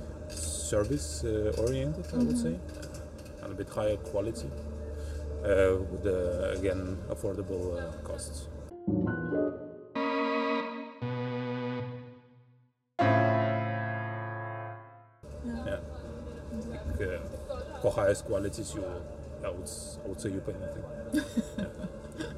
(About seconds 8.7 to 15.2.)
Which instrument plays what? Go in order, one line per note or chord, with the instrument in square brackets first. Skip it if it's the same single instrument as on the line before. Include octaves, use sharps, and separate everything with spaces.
[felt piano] F4
D#2 G#2 F#3 D4
E2 A#2 B3 C6 F#6
D4 F#4 G#4 A4 C#5 D#5
[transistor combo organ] A#3 C#4 D#5 B5
B2
[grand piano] A2 C#3 C4 E4 F4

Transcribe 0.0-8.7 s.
service uh, oriented, I would say. And a bit higher quality uh, with the, again affordable uh, costs.